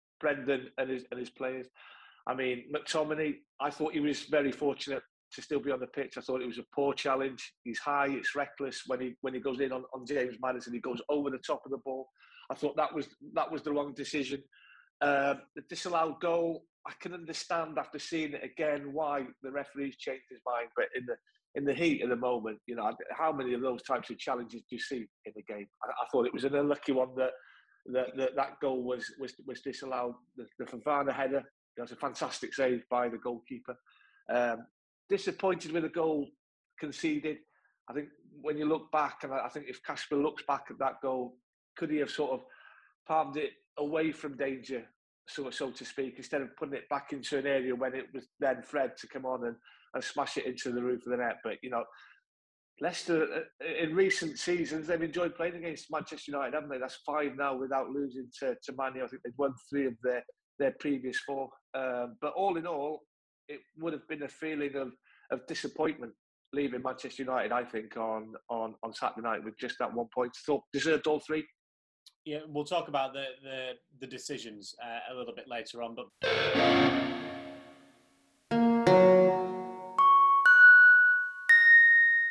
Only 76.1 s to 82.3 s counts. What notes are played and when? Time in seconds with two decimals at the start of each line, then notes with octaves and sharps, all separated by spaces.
76.24 A4 A#4 C5
76.55 B3 C#4 D4 F4 D#5 F5
78.51 A#3
78.87 F#3
79.99 C#6
80.46 F#6
81.49 A#6